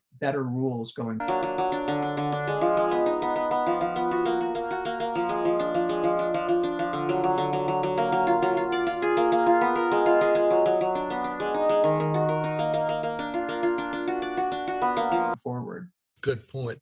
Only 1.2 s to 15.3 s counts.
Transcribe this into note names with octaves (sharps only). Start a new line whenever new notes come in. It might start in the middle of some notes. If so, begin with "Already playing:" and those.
Already playing: A#3 D4
F#3
F#3
F#3
D4
D3
D4
D3
D4
G#3
F3
G#3
B3
D#4
B3
B3
B3
F3
F3
B3
F#4
A#3
F#4
A#3
F#4
A#3
A#3
F3
G#3
F3
D4
F3
G#3
F3
D4
F3
F3
D4
F3
D3
F#3
F#3
D3
F#3
F#3
F#3
A#3
F#3
F4
F#3
F4
D5
F4
G#4
A#3
A#3
F4
B3
A#4
G#3
F4
G#3
G#3
F#3
F#3
F#3
D4
B3
D4
G#3
D#4
G#3
D#3
D#3
F#4
A#4
D#4
A#3
A#3
A#3
A#3
D4
F4
A#3
F4
D4
D4
F#4
D5
F#4
D4
F#4
B3
A#3
F3